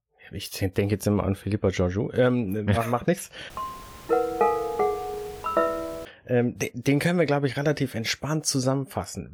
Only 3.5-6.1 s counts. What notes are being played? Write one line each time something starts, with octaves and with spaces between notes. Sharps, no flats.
C6
E4 A#4 B4 F#5
A4 A#4 F5 G#5
G#4 F#5
B5 E6
E4 B4 D5 E5 B5 E6